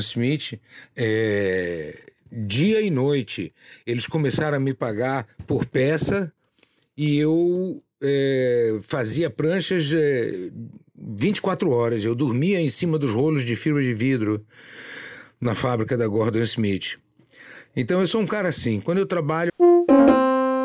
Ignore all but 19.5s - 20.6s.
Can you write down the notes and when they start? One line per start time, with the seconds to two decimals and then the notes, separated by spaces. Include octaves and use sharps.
19.60 F4
19.89 C4 C#4
19.99 A#3
20.08 C4